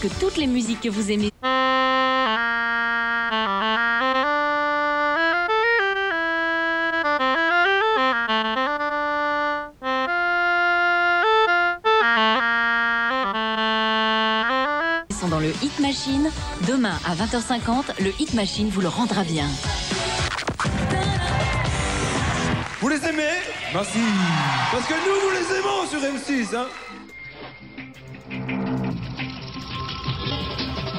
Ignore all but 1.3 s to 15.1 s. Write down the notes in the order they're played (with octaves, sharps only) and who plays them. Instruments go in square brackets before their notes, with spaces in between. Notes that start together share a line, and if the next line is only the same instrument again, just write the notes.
[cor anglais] C4
A3
A#3
A3
G3
A3
A#3
C4
C4
D4
E4
F4
A4
A#4
G4
G4
E4
E4
D4
C4
E4
F4
G4
A4
C4
A#3
A3
A3
C4
D4
D4
D4
C4
F4
A4
F4
A4
A#3
A3
C4
A#3
C4
G3
A3
A3
A#3
C4
D4
E4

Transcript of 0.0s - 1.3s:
que toutes les musiques que vous aimez